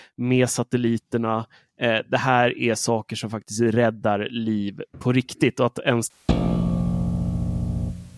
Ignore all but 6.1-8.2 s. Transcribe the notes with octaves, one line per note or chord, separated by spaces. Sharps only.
F1 A#1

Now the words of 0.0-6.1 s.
med satelliterna. Eh, det här är saker som faktiskt räddar liv på riktigt och att ens